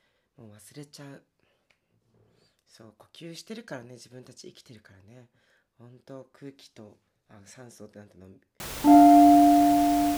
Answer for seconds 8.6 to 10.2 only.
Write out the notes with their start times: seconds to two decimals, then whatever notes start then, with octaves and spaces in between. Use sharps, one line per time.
8.84 D4 F5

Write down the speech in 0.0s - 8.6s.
もう忘れちゃう。そう呼吸してるからね自分たち生きてるからね。本当空気とあ酸素なんての